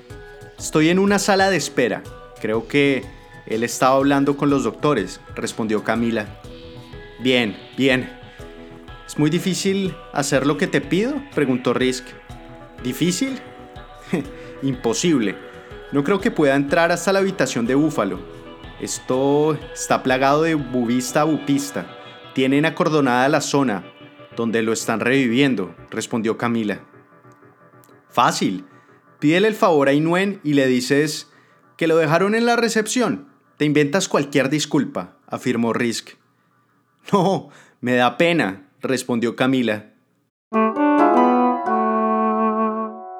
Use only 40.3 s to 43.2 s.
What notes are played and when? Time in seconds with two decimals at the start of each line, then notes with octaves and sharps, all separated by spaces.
40.54 A3 G4
40.76 D4 C#5
40.98 G#3 E4 F4
41.14 B3 G5 B5
41.66 A3 F#4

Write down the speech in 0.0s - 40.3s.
Estoy en una sala de espera. Creo que él estaba hablando con los doctores, respondió Camila. Bien, bien. ¿Es muy difícil hacer lo que te pido? preguntó Risk. ¿Difícil? Imposible. No creo que pueda entrar hasta la habitación de Búfalo. Esto está plagado de bubista bupista. Tienen acordonada la zona donde lo están reviviendo, respondió Camila. Fácil. Pídele el favor a Inuen y le dices que lo dejaron en la recepción. Te inventas cualquier disculpa, afirmó Risk. No, me da pena, respondió Camila.